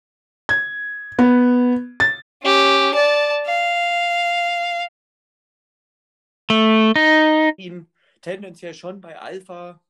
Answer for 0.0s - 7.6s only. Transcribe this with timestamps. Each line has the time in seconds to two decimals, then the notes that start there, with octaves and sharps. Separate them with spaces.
0.49 G#6
1.19 B3
2.00 A6
2.43 C#4 G4
2.94 D5 A5
3.46 F5
6.50 A3
6.96 D#4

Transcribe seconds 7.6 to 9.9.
ihn tendenziell schon bei Alpha